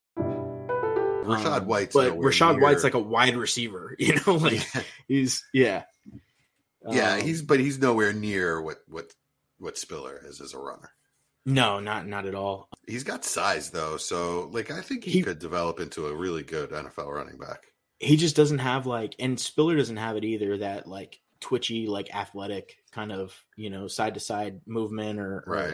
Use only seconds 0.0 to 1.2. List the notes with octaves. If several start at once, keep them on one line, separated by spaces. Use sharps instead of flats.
B2 G3 D4 E4
B4
A4
G4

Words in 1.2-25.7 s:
Rachaad Um, White's but Rachaad near- White's like a wide receiver, you know, like yeah, he's yeah. yeah. Um, He's but he's nowhere near what what what Spiller is as a runner. no, not not at all. He's got size though, so like I think he, He- could develop into a really good NFL running back. He just doesn't have like and Spiller doesn't have it either that like twitchy like athletic kind of, you know, side to side movement or, or Right.